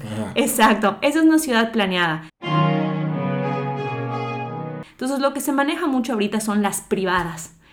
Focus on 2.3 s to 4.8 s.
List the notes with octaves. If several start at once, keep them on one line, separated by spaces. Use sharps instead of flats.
D#3 F#3 C#4 F4
C#3 F#3 B3
G#4
B2 A#3 C#4 G#4
G#4
D#3 F#3 B3